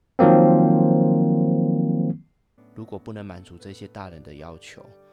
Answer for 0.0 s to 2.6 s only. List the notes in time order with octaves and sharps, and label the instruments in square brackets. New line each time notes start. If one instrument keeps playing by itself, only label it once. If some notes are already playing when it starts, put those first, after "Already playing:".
[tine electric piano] D#3 F3 F#3 A#3 C4